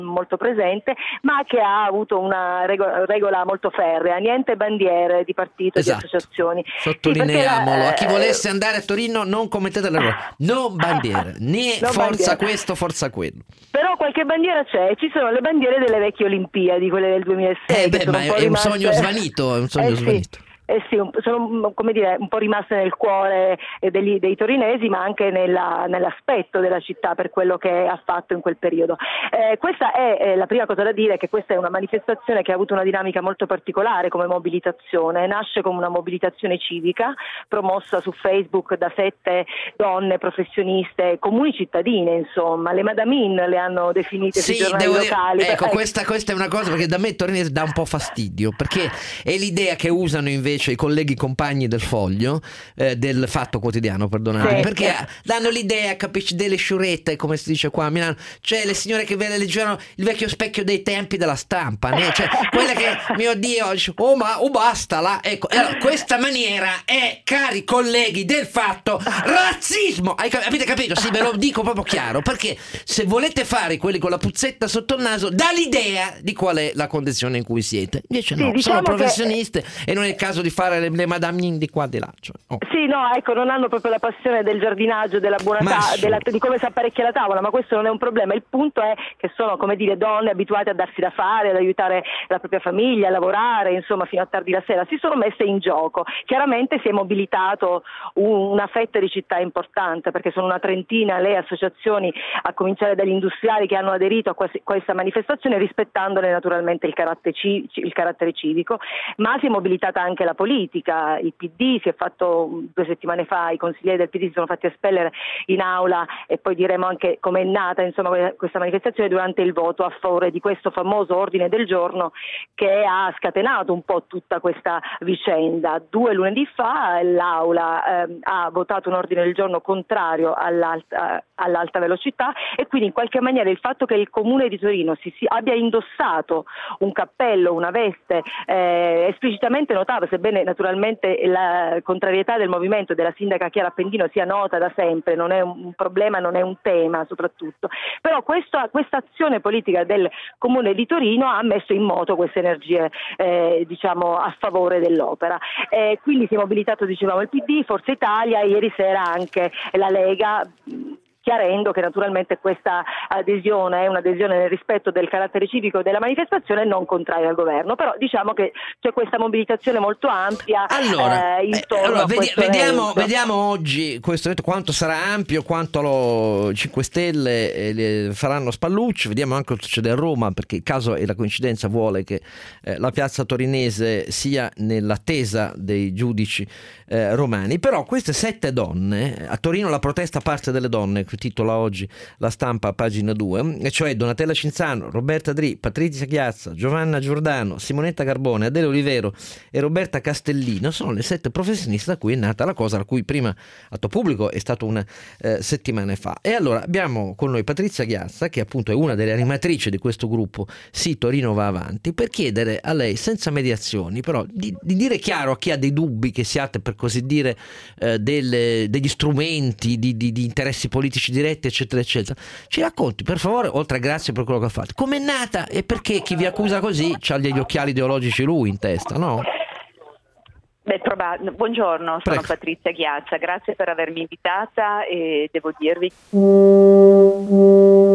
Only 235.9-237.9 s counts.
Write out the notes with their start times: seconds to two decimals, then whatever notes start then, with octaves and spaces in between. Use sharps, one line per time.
236.15 G3
237.30 G3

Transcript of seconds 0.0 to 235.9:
molto presente, ma che ha avuto una rego- regola molto ferrea, niente bandiere di partito, Esatto. di associazioni. Sottolineiamolo, a chi eh, volesse andare a Torino non commettete l'errore, non bandiere, né Non forza questo, forza quello. Però qualche bandiera c'è, ci sono le bandiere delle vecchie Olimpiadi, quelle del 2006. Eh beh, ma è un rimaste- sogno svanito, è un sogno Eh sì. Eh sì, sono mm, come dire, un po' rimaste nel cuore eh, degli- dei torinesi, ma anche nella- nell'aspetto della città per quello che ha fatto in quel periodo. Eh, questa è eh, la prima cosa da dire, che questa è una manifestazione che ha avuto una dinamica molto particolare come mobilitazione. Nasce come una mobilitazione civica promossa su Facebook da sette donne professioniste, comuni cittadine, insomma. Le madamin le hanno definite sui giornali dire- locali. ecco, Eh, questa, questa è una cosa perché da me Torinese dà un po' fastidio, perché è l'idea che usano invece i colleghi compagni del foglio, eh, del fatto quotidiano, perdonate, Sì. perché danno l'idea, capisci, delle sciurette, come si dice qua a Milano, cioè le signore che ve le leggevano il vecchio specchio dei tempi della stampa, né? cioè quelle che, mio Dio, oh ma, oh basta là, ecco, allora, questa maniera è, cari colleghi del fatto, razzismo, avete capito? Sì, ve lo dico proprio chiaro, perché se volete fare quelli con la puzzetta sotto il naso, dà l'idea di qual è la condizione in cui siete. Invece Sì, no, diciamo sono che- professioniste e non è il caso di fare le, le madamine di qua di là. cioè, oh. Sì, no, ecco, non hanno proprio la passione del giardinaggio, della buona ta- della- di come si apparecchia la tavola, ma questo non è un problema. Il punto è che sono, come dire, donne abituate a darsi da fare, ad aiutare la propria famiglia, a lavorare, insomma, fino a tardi la sera. Si sono messe in gioco. Chiaramente si è mobilitato un- una fetta di città importante, perché sono una trentina le associazioni, a cominciare dagli industriali che hanno aderito a questa manifestazione, rispettandone naturalmente il carattere, il carattere civico, ma si è mobilitata anche la politica, il PD si è fatto mh, due settimane fa, i consiglieri del PD si sono fatti espellere in aula e poi diremo anche come è nata insomma, que- questa manifestazione durante il voto a favore di questo famoso ordine del giorno che ha scatenato un po' tutta questa vicenda. Due lunedì fa l'aula ehm, ha votato un ordine del giorno contrario all'alta, all'alta velocità e quindi in qualche maniera il fatto che il comune di Torino si, si abbia indossato un cappello, una veste eh, esplicitamente notava, sebbene naturalmente la contrarietà del movimento della sindaca Chiara Appendino sia nota da sempre, non è un problema, non è un tema soprattutto, però questa azione politica del comune di Torino ha messo in moto queste energie eh, diciamo a favore dell'opera. Eh, quindi si è mobilitato dicevamo il PD, Forza Italia ieri sera anche la Lega chiarendo che naturalmente questa adesione, è un'adesione nel rispetto del carattere civico della manifestazione non contraria al governo, però diciamo che c'è questa mobilitazione molto ampia allora, eh, intorno eh, allora, a vedi- vediamo, vediamo oggi questo evento quanto sarà ampio, quanto lo 5 Stelle eh, faranno spallucci, vediamo anche cosa succede a Roma perché il caso e la coincidenza vuole che eh, la piazza torinese sia nell'attesa dei giudici eh, romani, però queste sette donne, a Torino la protesta parte delle donne, che titola oggi la stampa pagina 2, e cioè Donatella Cinzano, Roberta Dri, Patrizia Chiazza, Giovanna Giordano, Simonetta Carbone, Adele Olivero e Roberta Castellino sono le sette professioniste da cui è nata la cosa, la cui prima atto pubblico è stato una eh, settimana fa. E allora abbiamo con noi Patrizia Chiazza, che appunto è una delle animatrici di questo gruppo Sì Torino va avanti, per chiedere a lei, senza mediazioni, però di, di dire chiaro a chi ha dei dubbi che siate per così dire eh, delle- degli strumenti di, di- di interessi politici diretti, eccetera, eccetera. Ci racconti, per favore, oltre a grazie per quello che ha fatto, com'è nata e perché chi vi accusa così ha degli occhiali ideologici lui in testa, no? Beh, proba- Buongiorno, sono Prego. Patrizia Ghiaccia, grazie per avermi invitata e devo dirvi